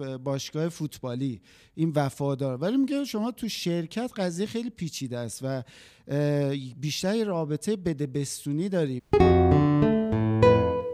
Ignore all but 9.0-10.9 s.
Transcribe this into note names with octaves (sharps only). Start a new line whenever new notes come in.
G#4
F2 F#4
D3
A3
A2
F2 B4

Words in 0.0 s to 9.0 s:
باشگاه فوتبالی. این وفادار. ولی میگه شما تو شرکت قضیه خیلی پیچیده است و بیشتر رابطه بده بستونی داری.